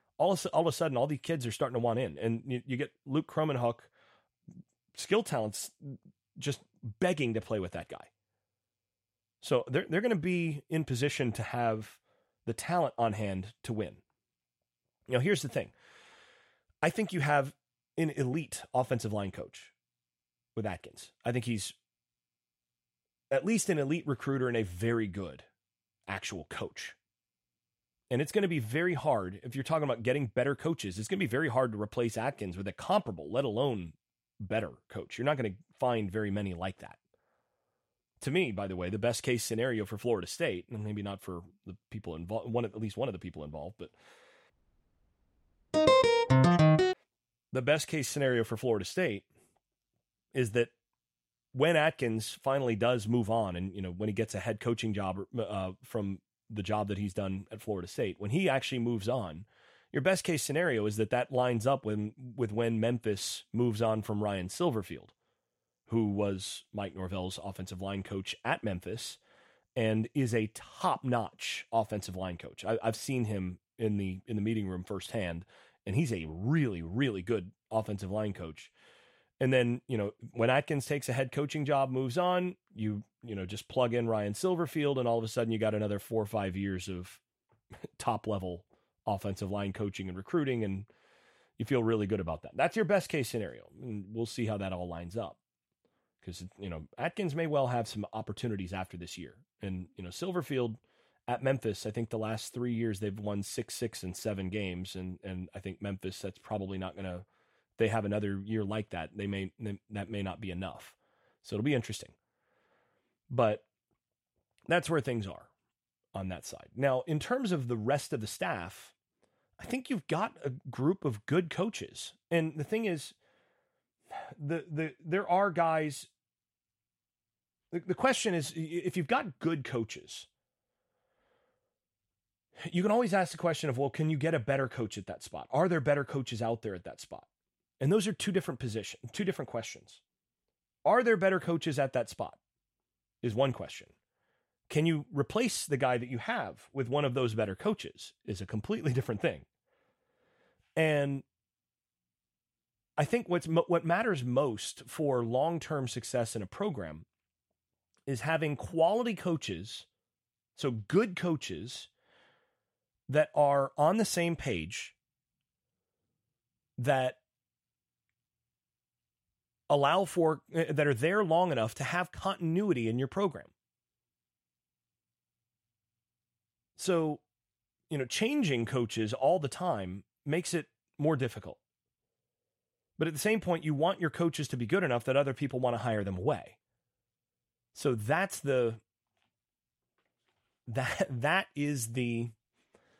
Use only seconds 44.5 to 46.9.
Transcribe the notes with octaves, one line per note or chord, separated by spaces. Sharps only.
D#4
C5
A#4
C3
F3
D#3
F#4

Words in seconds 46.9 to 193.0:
the best case scenario for Florida State is that when Atkins finally does move on, and you know when he gets a head coaching job uh, from the job that he's done at Florida State, when he actually moves on, your best case scenario is that that lines up with with when Memphis moves on from Ryan Silverfield, who was Mike Norvell's offensive line coach at Memphis and is a top notch offensive line coach. I, have seen him in the in the meeting room firsthand, and he's a really really good offensive line coach. And then you know when Atkins takes a head coaching job, moves on, you you know just plug in Ryan Silverfield, and all of a sudden you got another four or five years of top level offensive line coaching and recruiting, and you feel really good about that. That's your best case scenario, and we'll see how that all lines up because you know Atkins may well have some opportunities after this year. And you know Silverfield at Memphis, I think the last three years they've won six, six, and seven games, and and I think Memphis that's probably not going to. They have another year like that. They may that may not be enough. So it'll be interesting. But that's where things are on that side. Now, in terms of the rest of the staff, I think you've got a group of good coaches. And the thing is, the the there are guys. The, the question is, if you've got good coaches, you can always ask the question of, well, can you get a better coach at that spot? Are there better coaches out there at that spot? And those are two different positions, two different questions. Are there better coaches at that spot? Is one question. Can you replace the guy that you have with one of those better coaches? Is a completely different thing. And I think what's what matters most for long-term success in a program is having quality coaches, so good coaches that are on the same page that allow for eh, that are there long enough to have continuity in your program. So, you know, changing coaches all the time makes it more difficult. But at the same point, you want your coaches to be good enough that other people want to hire them away. So that's the that that is the,